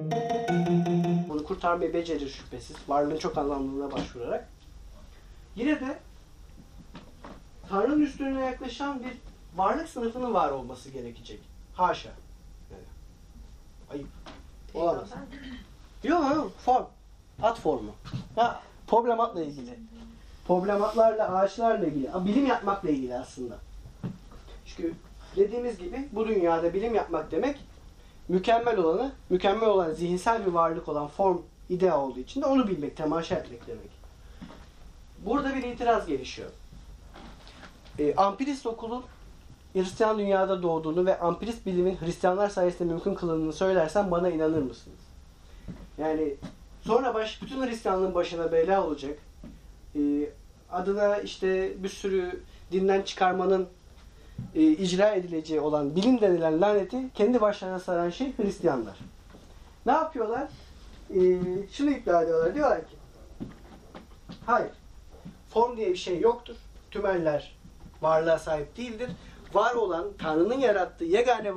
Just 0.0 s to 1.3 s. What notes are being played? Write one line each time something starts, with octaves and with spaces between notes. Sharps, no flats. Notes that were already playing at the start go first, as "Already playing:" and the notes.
Already playing: D#3
A#3
A#3
F3 F#5
F3
F3
F3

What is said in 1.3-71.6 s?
bunu kurtarmayı becerir şüphesiz. Varlığın çok anlamlılığına başvurarak. Yine de Tanrı'nın üstüne yaklaşan bir varlık sınıfının var olması gerekecek. Haşa. Ayıp. Olamaz. Yok yok form. At formu. Ya, problem atla ilgili. Problem atlarla, ağaçlarla ilgili. Bilim yapmakla ilgili aslında. Çünkü dediğimiz gibi bu dünyada bilim yapmak demek mükemmel olanı, mükemmel olan zihinsel bir varlık olan form, idea olduğu için de onu bilmek, temaşa etmek demek. Burada bir itiraz gelişiyor. E, Ampirist okulun Hristiyan dünyada doğduğunu ve Ampirist bilimin Hristiyanlar sayesinde mümkün kılındığını söylersem bana inanır mısınız? Yani sonra baş, bütün Hristiyanlığın başına bela olacak. E, adına işte bir sürü dinden çıkarmanın e, icra edileceği olan bilim denilen laneti kendi başlarına saran şey Hristiyanlar. Ne yapıyorlar? E, şunu iddia ediyorlar. Diyorlar ki hayır. Form diye bir şey yoktur. Tümeller varlığa sahip değildir. Var olan Tanrı'nın yarattığı yegane